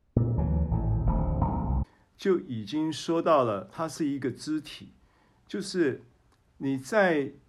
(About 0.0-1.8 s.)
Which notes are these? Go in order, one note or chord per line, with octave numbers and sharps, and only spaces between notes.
A#2
D2 E3 F#3
G#1 A2
D1 G#1 D2 F3
B1 G#2
C2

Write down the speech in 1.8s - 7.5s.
就已经说到了，它是一个肢体，就是你在